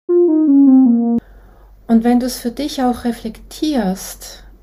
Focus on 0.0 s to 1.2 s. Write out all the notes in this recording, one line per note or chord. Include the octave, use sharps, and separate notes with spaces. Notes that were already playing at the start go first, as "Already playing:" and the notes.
F4
D#4
C#4
C4
A#3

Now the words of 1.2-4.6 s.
Und wenn du es für dich auch reflektierst,